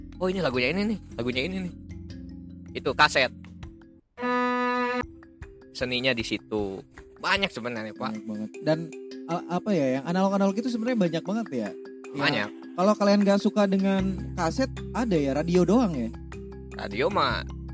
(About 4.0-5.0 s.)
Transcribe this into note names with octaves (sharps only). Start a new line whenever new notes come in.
B3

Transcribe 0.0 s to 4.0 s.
oh ini lagunya ini nih lagunya ini nih itu kaset